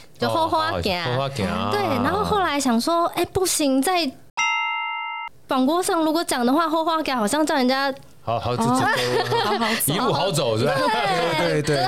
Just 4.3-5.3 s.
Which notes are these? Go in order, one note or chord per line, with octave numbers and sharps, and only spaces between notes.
A5 A#5 E6 C7 F7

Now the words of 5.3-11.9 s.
广播上如果讲的话，花花行好像叫人家好好走，一路好走是吧？对对对。